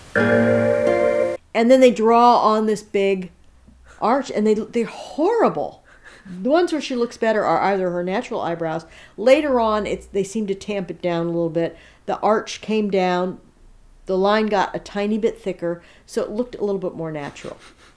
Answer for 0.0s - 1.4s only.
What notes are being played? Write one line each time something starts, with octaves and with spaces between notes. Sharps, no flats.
A2 A#3 G#4 A#4 C5 D5
F4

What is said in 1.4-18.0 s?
And then they draw on this big arch and they they're horrible. The ones where she looks better are either her natural eyebrows. Later on, it's they seem to tamp it down a little bit. The arch came down, the line got a tiny bit thicker, so it looked a little bit more natural.